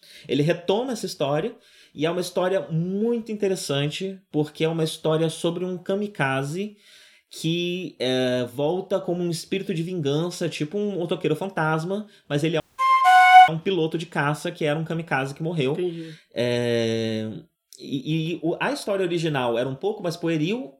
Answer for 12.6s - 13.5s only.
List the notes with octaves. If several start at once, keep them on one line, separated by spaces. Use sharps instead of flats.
C6
F#5